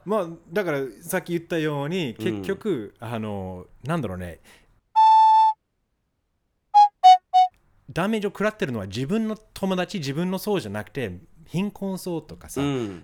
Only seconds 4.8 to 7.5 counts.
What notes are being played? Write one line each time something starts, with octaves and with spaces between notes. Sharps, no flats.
A5
G#5
F#5
F#5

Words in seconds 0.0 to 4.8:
まあだからさっき言ったように結局、あのなんだろうね。